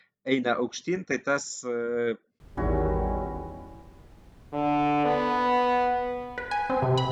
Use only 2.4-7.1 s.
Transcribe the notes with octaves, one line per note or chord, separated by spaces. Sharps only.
A1 E2 D#3 G3 C#4 E4 F#4
D3
B3
B4
G#5
C4
C3
B5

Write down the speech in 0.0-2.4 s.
eina aukštyn, tai tas,